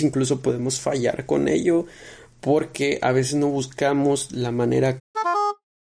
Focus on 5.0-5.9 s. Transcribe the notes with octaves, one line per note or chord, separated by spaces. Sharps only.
A4
F4
G#4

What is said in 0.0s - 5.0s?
incluso podemos fallar con ello porque a veces no buscamos la manera